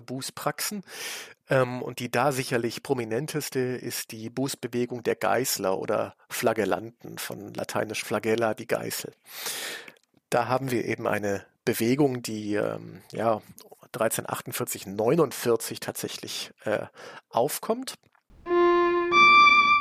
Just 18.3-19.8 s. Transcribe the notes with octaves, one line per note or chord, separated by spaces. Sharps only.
F4
D6